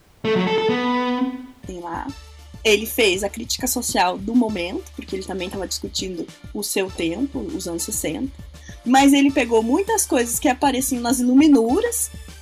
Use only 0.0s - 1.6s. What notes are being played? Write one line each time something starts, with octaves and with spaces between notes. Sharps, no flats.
A3
F#3
A4
A4
B3